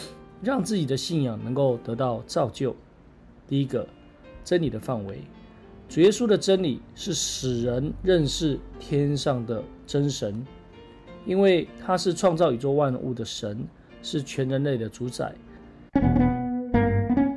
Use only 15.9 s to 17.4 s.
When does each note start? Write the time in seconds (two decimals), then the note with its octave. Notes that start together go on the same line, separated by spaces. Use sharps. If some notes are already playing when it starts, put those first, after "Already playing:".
15.95 C#4
16.02 E1 E2 B2 B3
16.15 C#4
16.19 B3
16.74 G#1 G2 A#3
17.09 B3
17.17 C#4